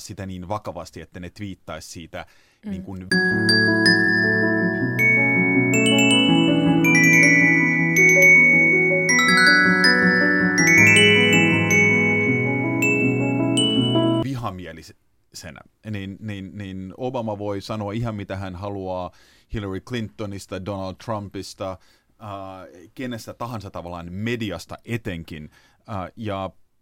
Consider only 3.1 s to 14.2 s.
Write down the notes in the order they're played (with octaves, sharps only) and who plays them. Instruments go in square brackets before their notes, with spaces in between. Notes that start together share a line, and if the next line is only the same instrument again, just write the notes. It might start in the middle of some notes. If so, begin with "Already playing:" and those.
[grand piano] F#3 [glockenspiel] G#6
[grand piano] A2
[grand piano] A3 [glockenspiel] G#6
[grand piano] E4
[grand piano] F#3 [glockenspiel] A6
[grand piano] A2
A3
E4
F#3
B2
[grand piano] A3 [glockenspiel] C#7
[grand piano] C#4
F#3
B2
[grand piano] A3 [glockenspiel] E7
[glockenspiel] F#7
[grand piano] C#4
[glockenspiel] E7
[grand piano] B3 [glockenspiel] F#7
[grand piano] E3
D4
E3
[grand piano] B3 [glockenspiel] D7
[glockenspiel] B6
[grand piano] E3 [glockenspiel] D7
[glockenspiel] C#7
[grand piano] D4 [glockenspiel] B6
[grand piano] E3
B3
E3
[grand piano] F#4 [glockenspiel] C#7
[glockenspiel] C#7
[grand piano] C#5
[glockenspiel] C#7
[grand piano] B3
E3
F#4
C#5
[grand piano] B3 [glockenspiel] B6
[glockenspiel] E6
[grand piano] F#3 [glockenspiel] G#6
[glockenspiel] F#6
[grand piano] D4 [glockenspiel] G#6
[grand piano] F#3
[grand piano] B3 [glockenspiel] A6
[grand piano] F#3
D4
F#3
[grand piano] E3 [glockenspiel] B6
[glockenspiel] C#7
[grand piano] G#2 [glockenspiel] D7
[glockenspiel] E7
[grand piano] G#3 [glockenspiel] F#7
[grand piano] B3
[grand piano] E3 [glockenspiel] E7
[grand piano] G#2
[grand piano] G#3 [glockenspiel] C#7
[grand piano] B3
G#3
B2
C#4
E4
[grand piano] G#3 [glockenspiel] E7
[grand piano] B2
C#4
E4
[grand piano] A3 [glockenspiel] F#7
[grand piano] B2
E4